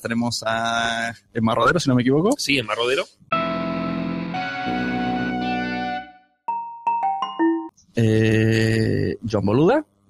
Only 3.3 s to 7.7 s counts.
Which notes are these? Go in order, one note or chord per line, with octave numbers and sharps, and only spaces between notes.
F1 E3 F3 E5
C3 C#4 F#5
B1
D4
A#5
A#5
G5
C6
E4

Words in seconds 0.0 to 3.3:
Tenemos a Emma Rodero, si no me equivoco. Sí, en Marrodero.